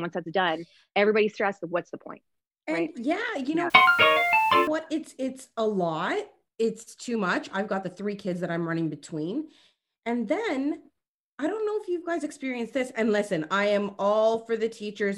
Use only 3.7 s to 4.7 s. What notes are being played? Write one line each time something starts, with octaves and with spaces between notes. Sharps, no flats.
F#5 C6
F6
D#4 A#4 C#5 D#5 C#6
F5
A5
C#4 F4 A4 D5 C6